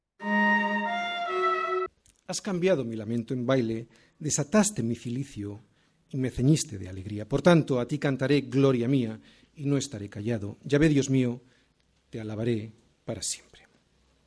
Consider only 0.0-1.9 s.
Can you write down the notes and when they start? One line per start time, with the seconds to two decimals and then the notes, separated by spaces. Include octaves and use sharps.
0.22 G#3 A#5
0.88 F5
1.28 F#4 E5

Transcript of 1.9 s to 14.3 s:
Has cambiado mi lamento en baile, desataste mi cilicio y me ceñiste de alegría. Por tanto, a ti cantaré gloria mía y no estaré callado. Yahvé, Dios mío, te alabaré para siempre.